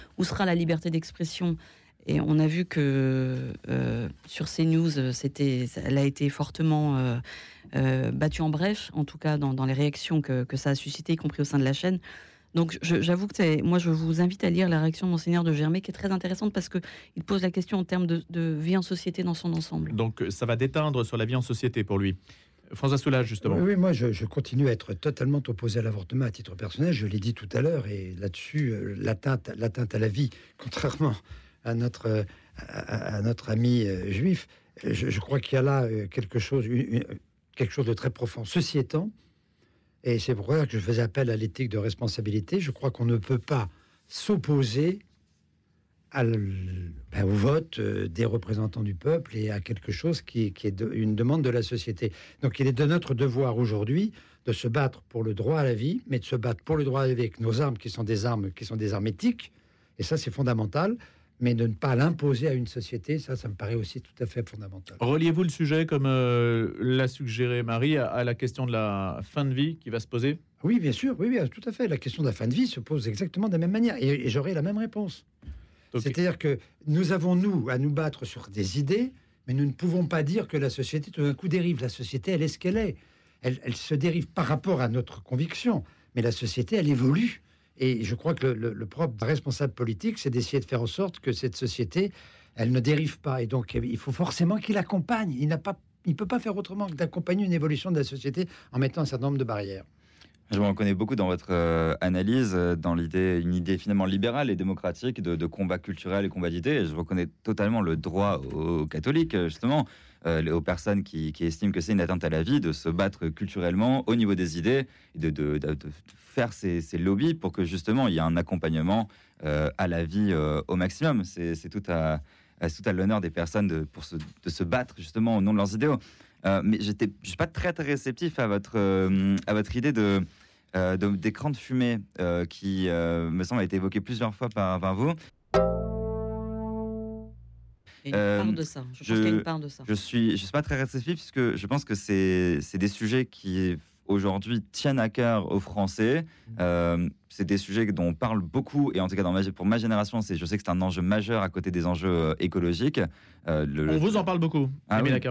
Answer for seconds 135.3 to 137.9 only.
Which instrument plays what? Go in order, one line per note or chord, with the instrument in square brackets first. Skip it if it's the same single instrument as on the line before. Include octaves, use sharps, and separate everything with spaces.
[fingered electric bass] A#1 F3 [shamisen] G3 G4 [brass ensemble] A3 [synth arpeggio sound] C5 D#5 E6